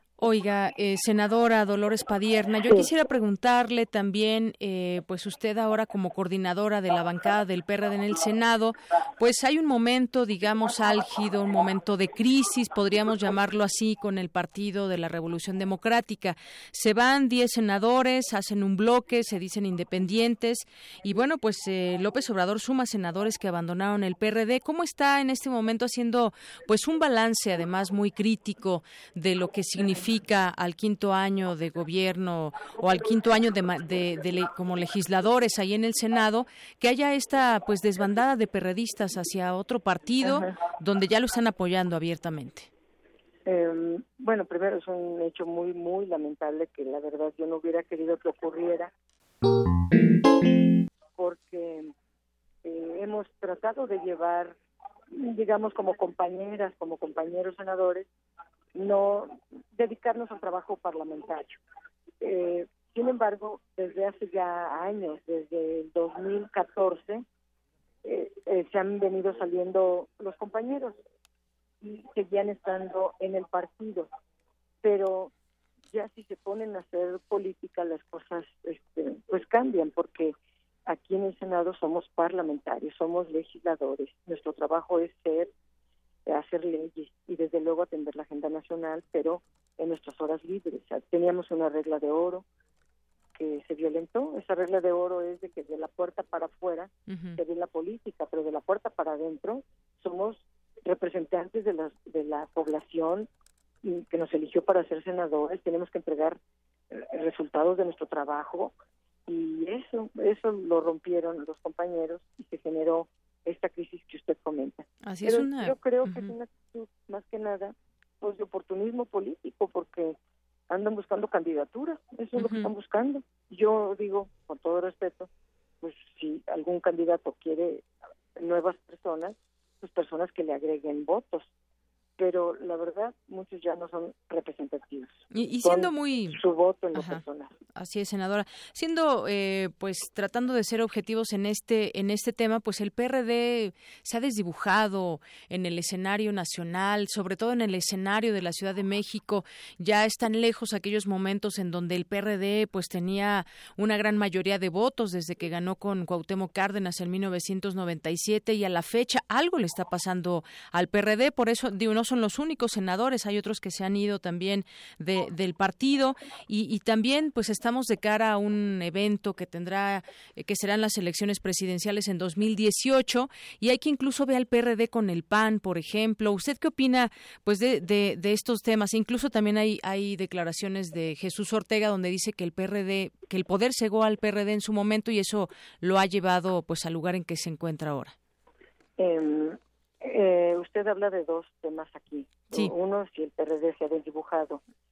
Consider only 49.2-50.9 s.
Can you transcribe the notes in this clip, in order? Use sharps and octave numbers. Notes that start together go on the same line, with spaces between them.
A#2 G4 A#4
F2
E3 F3 G3 A3 A#3
C#4 E4 A4 C5 G#5 C6
F3 A3 C4